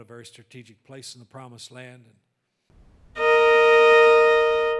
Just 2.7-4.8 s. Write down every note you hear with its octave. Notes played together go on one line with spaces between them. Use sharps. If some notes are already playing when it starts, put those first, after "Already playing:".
A#4 D#5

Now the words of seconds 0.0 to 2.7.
very strategic place in the promised land. And